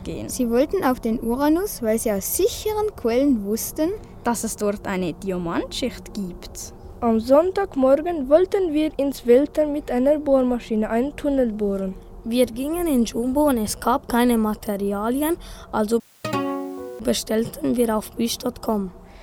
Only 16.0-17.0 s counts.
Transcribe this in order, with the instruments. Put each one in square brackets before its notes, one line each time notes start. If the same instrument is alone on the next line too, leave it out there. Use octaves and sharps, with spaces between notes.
[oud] D#4
[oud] C#4 [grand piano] F#4
[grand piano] B4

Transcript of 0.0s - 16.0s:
gehen. Sie wollten auf den Uranus, weil sie aus sicheren Quellen wussten, dass es dort eine Diamantschicht gibt. Am Sonntagmorgen wollten wir ins Weltall mit einer Bohrmaschine einen Tunnel bohren. Wir gingen in Jumbo und es gab keine Materialien, also